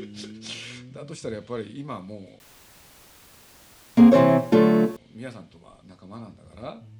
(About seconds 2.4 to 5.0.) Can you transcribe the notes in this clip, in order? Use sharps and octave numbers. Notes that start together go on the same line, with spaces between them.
A#3 C4 G#4
C3 E3 C4 C5 C#5
D3 F#3 A3 F4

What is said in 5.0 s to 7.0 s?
皆さんとは仲間なんだから